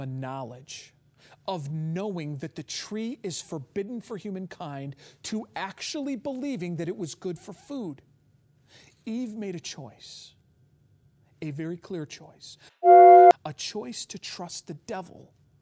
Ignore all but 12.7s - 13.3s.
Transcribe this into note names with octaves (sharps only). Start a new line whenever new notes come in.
F#4 B4 F5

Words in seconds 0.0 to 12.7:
a knowledge of knowing that the tree is forbidden for humankind to actually believing that it was good for food. Eve made a choice, a very clear choice,